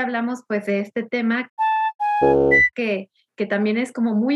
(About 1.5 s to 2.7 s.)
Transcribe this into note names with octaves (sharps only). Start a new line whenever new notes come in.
A5
G#5
C#2
B6